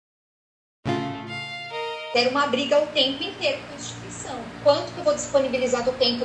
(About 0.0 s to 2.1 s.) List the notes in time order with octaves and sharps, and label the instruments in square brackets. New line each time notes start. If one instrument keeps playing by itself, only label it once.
[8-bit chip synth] A2 C#3 F4 [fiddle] A3
[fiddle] F5
A#4 D#5